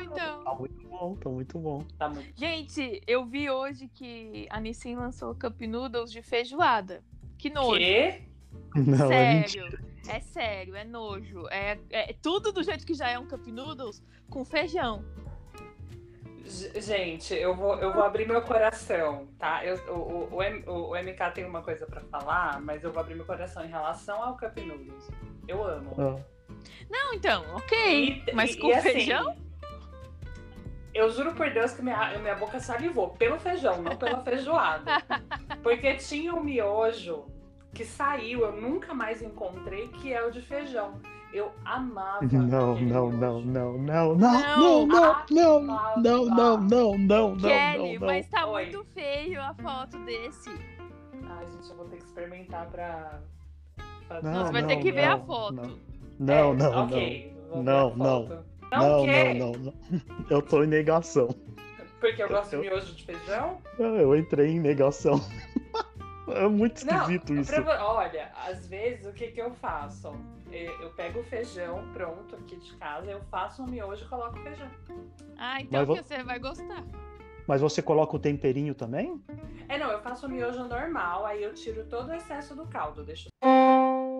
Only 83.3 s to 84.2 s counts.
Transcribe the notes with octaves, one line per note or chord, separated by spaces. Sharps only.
C4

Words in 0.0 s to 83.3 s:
então. Tá muito bom, tá muito bom. Tá muito Gente, eu vi hoje que a Nissin lançou Cup Noodles de feijoada. Que nojo. Quê? Não, é sério. É sério, é nojo. É, é tudo do jeito que já é um Cup Noodles com feijão. Gente, eu vou, eu vou abrir meu coração, tá? Eu, o, o, o, o- MK tem uma coisa pra falar, mas eu vou abrir meu coração em relação ao Cup Noodles. Eu amo. Ah, Não, então, ok. E- mas e- com e assim, feijão? Eu juro por Deus que minha, minha boca salivou pelo feijão, não pela feijoada. Porque tinha um miojo que saiu, eu nunca mais encontrei, que é o de feijão. Eu amava. Não, não, miojo. não, não, não, não, não, não, não, não, não, não, não, Kelly, não, mas tá muito feio a foto desse. Ai, gente, eu vou ter que experimentar pra. Não, Você vai não, ter que ver a não, foto. não. Não, É, não, não. Não, não. Não, Não, não, não, não. Eu tô em negação. Porque eu gosto de miojo de feijão? Eu entrei em negação. É muito esquisito não, isso. pra olha, às vezes o que, que eu faço? Eu eu pego o feijão pronto aqui de casa, eu faço um miojo e coloco feijão. Ah, então Mas você vai gostar. Mas você coloca o temperinho também? É, não, eu faço o miojo normal, aí eu tiro todo o excesso do caldo, deixo